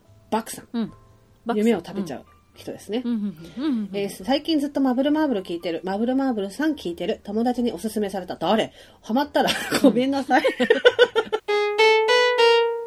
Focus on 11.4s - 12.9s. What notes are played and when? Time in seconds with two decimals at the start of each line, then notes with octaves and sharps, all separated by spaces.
11.49 G#4
11.79 A4
12.09 B4
12.39 A#4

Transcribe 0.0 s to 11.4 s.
バクさん。うん。夢を食べちゃう人ですね。えー最近ずっとマブルマーブル聞いてる。マブルマーブルさん聞いてる。友達におすすめされた。誰？ハマったらごめんなさい。